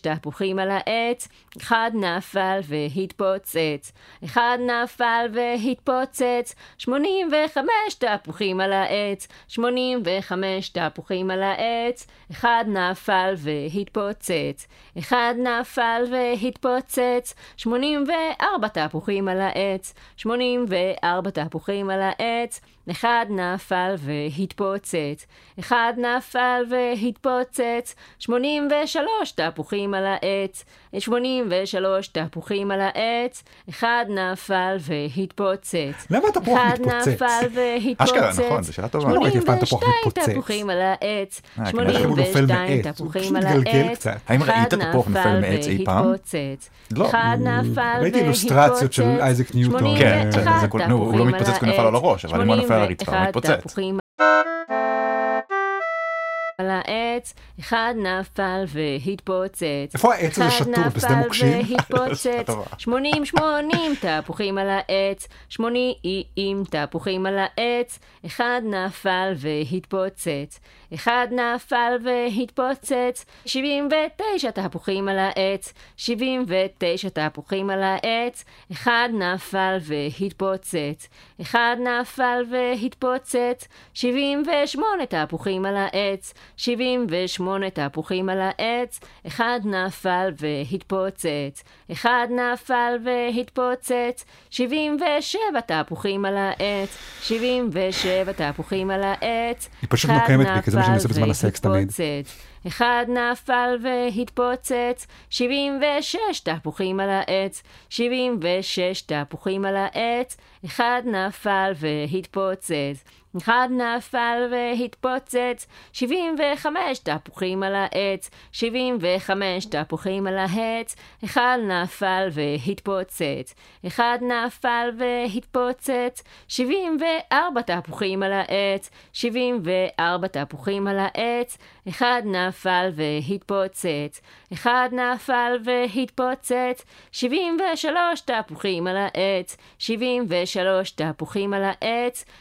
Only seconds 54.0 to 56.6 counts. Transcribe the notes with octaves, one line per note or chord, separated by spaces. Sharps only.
D#4 C5 F#5 E6
E4
A3 C4
G4
E5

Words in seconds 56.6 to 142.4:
על העץ. אחד נפל והתפוצץ. איפה העץ הזה אחד שתול? בשדה נפל מוקשים? והתפוצץ. טובה. 80 80 תפוחים על העץ, 80 תפוחים על העץ, אחד נפל והתפוצץ, אחד נפל והתפוצץ, 79 תפוחים על העץ, 79 תפוחים על העץ, אחד נפל והתפוצץ, אחד נפל והתפוצץ, 78 תפוחים על העץ, 78 תפוחים על העץ, אחד נפל והתפוצץ, אחד נפל והתפוצץ, 77 תפוחים על העץ, 77 תפוחים על העץ, היא פשוט אחד נוקמת בי, כי זה מה שאני נפל עושה בזמן הסקס תמיד. אחד נפל והתפוצץ, 76 תפוחים על העץ, 76 תפוחים על העץ, אחד נפל והתפוצץ. אחד נפל והתפוצץ, 75 תפוחים על העץ, 75 תפוחים על העץ, אחד נפל והתפוצץ. אחד נפל והתפוצץ, 74 תפוחים על העץ, 74 תפוחים על העץ, אחד נפל והתפוצץ. אחד נפל והתפוצץ, 73 תפוחים על העץ, 73 תפוחים על העץ,